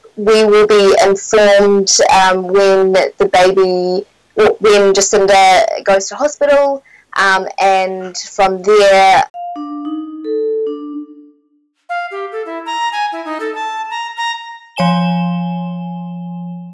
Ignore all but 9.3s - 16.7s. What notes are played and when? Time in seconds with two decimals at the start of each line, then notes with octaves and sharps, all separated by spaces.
9.34 F5
9.56 D4
9.85 D#4
10.25 A4
10.67 D4
11.89 F5
12.11 G4
12.32 A4
12.46 E4
12.66 A#5
12.92 G#5
13.12 E4
13.25 D#4
13.40 A4
13.55 A5
13.90 A#5
14.17 A#5
14.76 F3 C#5 G#5 E7 G7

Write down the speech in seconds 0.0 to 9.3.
we will be informed um, when the baby, when Jacinda goes to hospital, um, and from there.